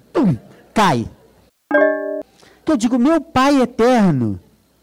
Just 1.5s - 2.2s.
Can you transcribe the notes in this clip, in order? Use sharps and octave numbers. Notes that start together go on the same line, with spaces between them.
D4 G4 D5 D#5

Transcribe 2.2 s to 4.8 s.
Que eu digo, meu Pai eterno.